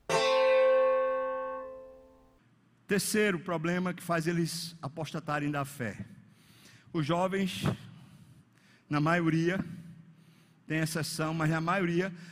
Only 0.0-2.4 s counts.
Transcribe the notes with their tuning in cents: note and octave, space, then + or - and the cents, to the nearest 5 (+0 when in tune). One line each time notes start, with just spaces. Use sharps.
A3 +0 C4 +0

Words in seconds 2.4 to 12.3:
Terceiro problema que faz eles apostatarem da fé. Os jovens, na maioria, tem exceção, mas na maioria,